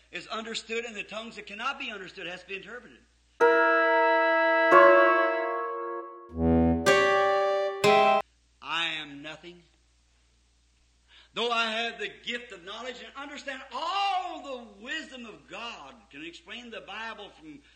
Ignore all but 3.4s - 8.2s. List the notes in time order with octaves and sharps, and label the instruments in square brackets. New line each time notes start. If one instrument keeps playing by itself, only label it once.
[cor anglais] E4 [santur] A#4
[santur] F4 C#5 C#6
[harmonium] E2
[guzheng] G4 C#5 [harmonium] D5
[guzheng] G#3 [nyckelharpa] E5 G5